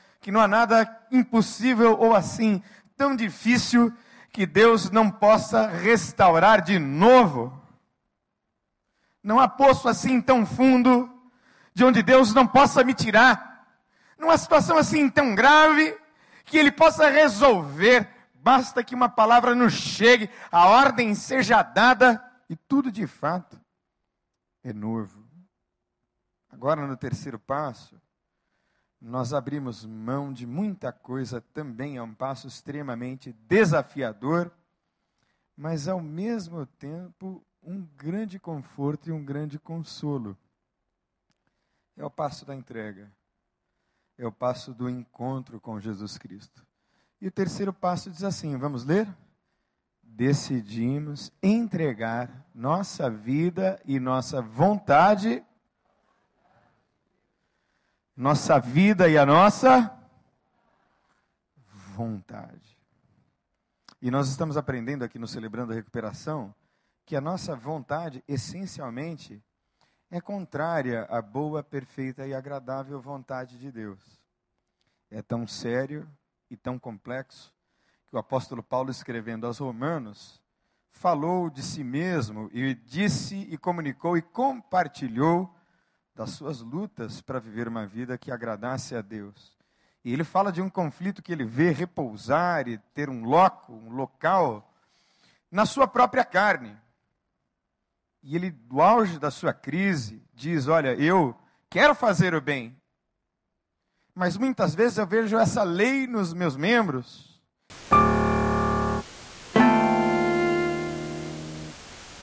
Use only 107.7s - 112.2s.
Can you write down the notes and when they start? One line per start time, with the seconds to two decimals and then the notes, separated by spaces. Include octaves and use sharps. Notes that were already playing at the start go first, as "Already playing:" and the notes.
107.91 D1 D6
109.56 D#2 A3 B3 F4 A4 G5